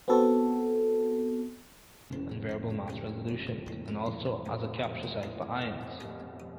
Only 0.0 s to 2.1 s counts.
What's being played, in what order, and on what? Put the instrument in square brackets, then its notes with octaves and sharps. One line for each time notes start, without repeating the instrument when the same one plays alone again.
[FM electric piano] B3 C4 F#4 A4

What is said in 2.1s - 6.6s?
and variable mass resolutions, and also as a capture site for ions.